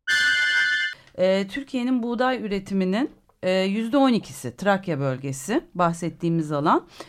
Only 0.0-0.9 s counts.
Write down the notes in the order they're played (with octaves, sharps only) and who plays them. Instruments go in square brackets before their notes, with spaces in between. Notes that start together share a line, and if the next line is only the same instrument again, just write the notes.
[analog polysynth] F#6 G6 A6 C7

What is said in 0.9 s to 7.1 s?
E, Türkiye'nin buğday üretiminin e, yüzde on ikisi Trakya bölgesi bahsettiğimiz alan.